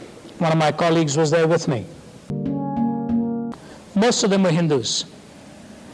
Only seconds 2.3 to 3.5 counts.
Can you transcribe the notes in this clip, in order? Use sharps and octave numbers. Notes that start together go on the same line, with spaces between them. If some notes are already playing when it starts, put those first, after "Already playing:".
Already playing: D3 G3 A#3
C#4
A#3
A#3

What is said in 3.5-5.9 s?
Most of them were Hindus.